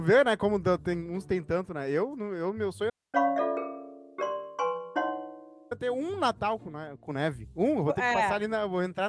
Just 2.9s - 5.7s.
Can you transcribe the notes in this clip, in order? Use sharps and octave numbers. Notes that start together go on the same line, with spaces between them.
C#4 C#5 D5 F5 B5 C#6
F4 A4 D5 E5
G#4 A#4
G4 A#4 D5 C6
B4 G#5 C6 C#6
D#4 E4 C#5 D#5 F#5 C6